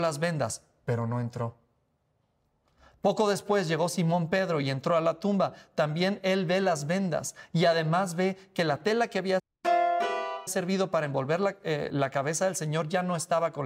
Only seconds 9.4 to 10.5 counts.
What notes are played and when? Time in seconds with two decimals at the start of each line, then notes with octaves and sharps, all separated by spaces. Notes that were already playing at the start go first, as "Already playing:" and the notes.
9.65 F4 C5 E5
10.00 G4 B4 E5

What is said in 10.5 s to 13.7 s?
servido para envolver la, eh, la, cabeza del Señor ya no estaba con